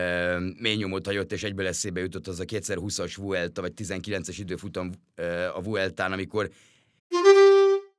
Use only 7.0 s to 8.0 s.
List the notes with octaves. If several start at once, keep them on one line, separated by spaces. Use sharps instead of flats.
F4
G4
G4